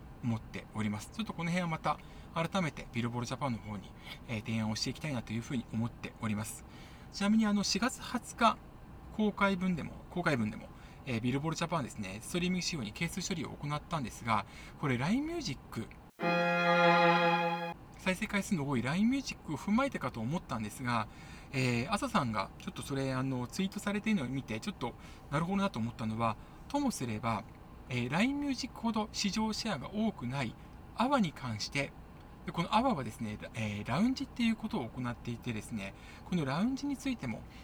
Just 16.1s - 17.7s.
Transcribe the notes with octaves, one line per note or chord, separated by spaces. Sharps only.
F3 G#5